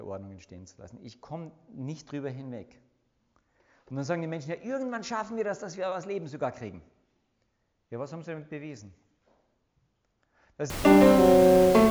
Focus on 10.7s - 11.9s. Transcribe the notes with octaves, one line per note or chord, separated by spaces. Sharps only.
G3 D4
C4
F#3
A3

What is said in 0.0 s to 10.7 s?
Ordnung entstehen zu lassen. Ich komme nicht drüber hinweg. Und dann sagen die Menschen, ja, irgendwann schaffen wir das, dass wir was Leben sogar kriegen. Ja, was haben sie damit bewiesen? Dass